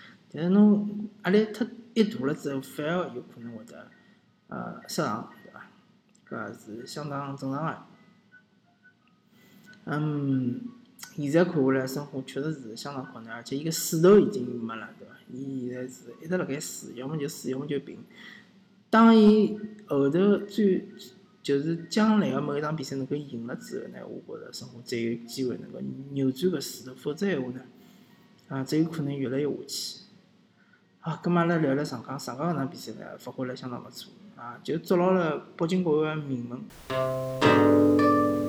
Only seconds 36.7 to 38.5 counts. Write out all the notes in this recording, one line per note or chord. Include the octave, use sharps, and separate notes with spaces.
C3
G#2 B2 D3
D5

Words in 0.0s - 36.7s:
但是侬压力太一大了之后，反而有可能会得呃失常，对伐？搿是相当正常个。嗯，现在看下来，申花确实是相当困难，而且伊个势头已经没了，对伐？伊现在是一直辣盖输，要么就输，要么就平。当伊后头最就是将来个某一场比赛能够赢了之后呢，我觉着申花才有机会能够扭转搿势头，否则闲话呢，啊，只有可能越来越下去。好啊，咁阿拉聊聊上港，上港搿场比赛呢，发挥了相当勿错啊，就捉牢了北京国安个命门。